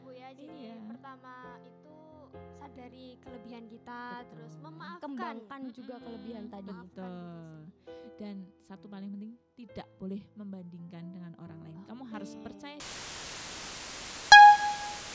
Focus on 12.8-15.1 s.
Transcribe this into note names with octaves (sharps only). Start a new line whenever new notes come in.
G#5